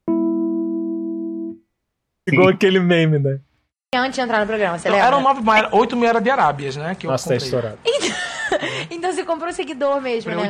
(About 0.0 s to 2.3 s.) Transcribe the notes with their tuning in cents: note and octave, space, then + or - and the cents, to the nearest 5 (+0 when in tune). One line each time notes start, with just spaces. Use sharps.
G#3 -40 B3 -30 E4 +0